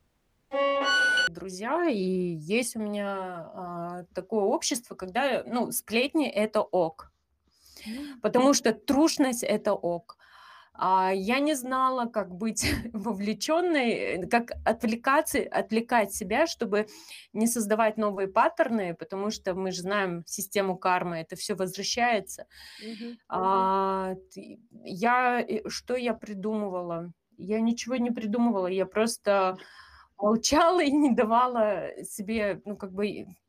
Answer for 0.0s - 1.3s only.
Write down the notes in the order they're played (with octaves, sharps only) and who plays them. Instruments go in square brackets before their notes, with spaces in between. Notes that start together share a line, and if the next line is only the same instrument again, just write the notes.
[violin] C#4
F#6